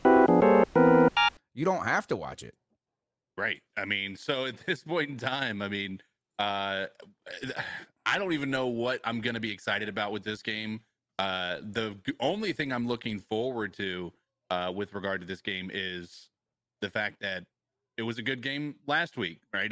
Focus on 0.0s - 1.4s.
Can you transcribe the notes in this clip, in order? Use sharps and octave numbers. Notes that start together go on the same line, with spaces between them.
C4 E4 F#4 G4 B4
F3 B3 D4 G#4
G3 A#3 G#4 A4 C5 C#5
E3 B3 C4 A#4 B4
G#5 A#5 D6 F6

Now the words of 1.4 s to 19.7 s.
you don't have to watch it. Right. I mean, so at this point in time, I mean, uh, I don't even know what I'm going to be excited about with this game. Uh, the only thing I'm looking forward to uh, with regard to this game is the fact that it was a good game last week, right?